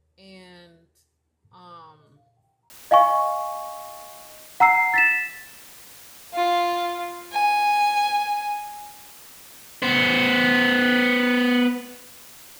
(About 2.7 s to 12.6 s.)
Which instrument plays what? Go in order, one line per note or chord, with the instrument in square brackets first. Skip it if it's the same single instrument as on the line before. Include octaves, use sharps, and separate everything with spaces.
[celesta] D#5 F5 G#5 C#6
F#5 A#5 E6 C7
A6 B6 E7
[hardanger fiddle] F4
G#5
[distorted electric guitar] B3 C5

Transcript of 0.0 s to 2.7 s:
and um